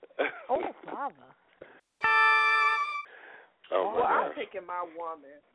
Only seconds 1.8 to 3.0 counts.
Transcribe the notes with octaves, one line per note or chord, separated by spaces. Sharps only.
A4 D6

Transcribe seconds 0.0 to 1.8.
Oh, Father.